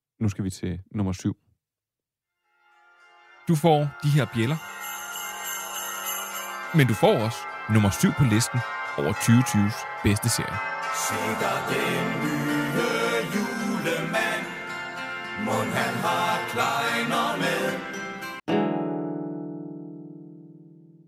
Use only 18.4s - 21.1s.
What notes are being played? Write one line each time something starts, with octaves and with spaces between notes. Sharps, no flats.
D3 E3 F#3 G#3